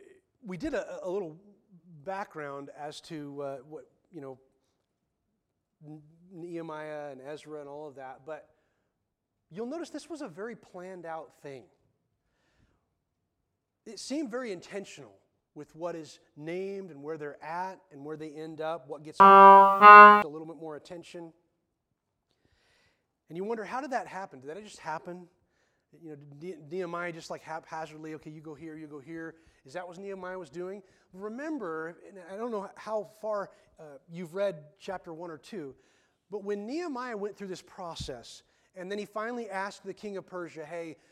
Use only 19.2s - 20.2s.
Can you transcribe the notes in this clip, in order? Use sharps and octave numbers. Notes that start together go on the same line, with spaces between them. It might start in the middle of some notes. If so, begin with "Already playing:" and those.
Already playing: G3
G#3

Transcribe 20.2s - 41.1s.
a little bit more attention. And you wonder, how did that happen? Did that just happen? You know, Nehemiah just like haphazardly, okay, you go here, you go here. Is that what Nehemiah was doing? Remember, and I don't know how far uh, you've read chapter one or two, but when Nehemiah went through this process, and then he finally asked the king of Persia, hey,